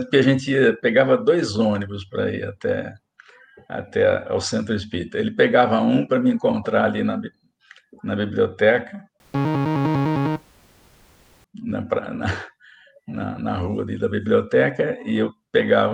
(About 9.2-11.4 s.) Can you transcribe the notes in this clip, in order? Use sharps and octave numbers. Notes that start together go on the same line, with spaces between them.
C#3
D#3
C#3
D#3
C#3
D#3
C#3
D#3
C#3
D#3